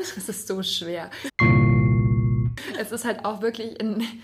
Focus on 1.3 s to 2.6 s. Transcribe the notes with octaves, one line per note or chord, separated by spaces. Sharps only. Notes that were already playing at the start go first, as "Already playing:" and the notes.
G1 C2 A#2 C#6 C7